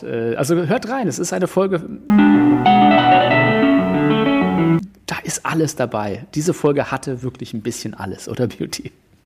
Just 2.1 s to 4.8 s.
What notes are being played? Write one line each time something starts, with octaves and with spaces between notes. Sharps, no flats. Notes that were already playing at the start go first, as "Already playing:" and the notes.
Already playing: G#3
D4
B2
B2
G#3 F#5
D4
E5
B2 F#5
B2 C#5
D5
D3 E5
A3
C#4
F#2
D3
A3
C#4
F#2
E3